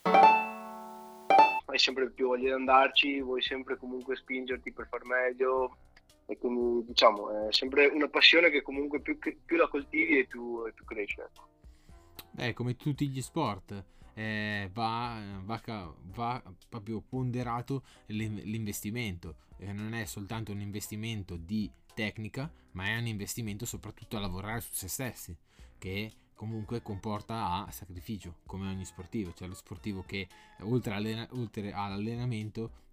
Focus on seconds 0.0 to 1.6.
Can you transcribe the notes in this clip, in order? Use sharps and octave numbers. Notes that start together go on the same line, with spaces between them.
F#3 A3
G5
A5
G5
A5